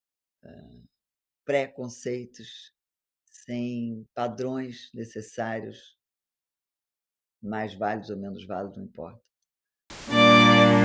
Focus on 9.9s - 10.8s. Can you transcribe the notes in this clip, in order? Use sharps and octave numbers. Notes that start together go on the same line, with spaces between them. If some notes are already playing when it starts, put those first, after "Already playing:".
A#2 G3 A#3 D4 D5 D6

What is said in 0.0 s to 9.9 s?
hã, preconceitos, sem padrões necessários mais válidos ou menos válidos, não importa.